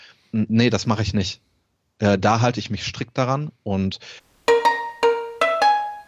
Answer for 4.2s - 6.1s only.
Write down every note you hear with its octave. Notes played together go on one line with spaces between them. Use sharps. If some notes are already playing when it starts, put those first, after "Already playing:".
A#4
A#5
A#4
E5
G#5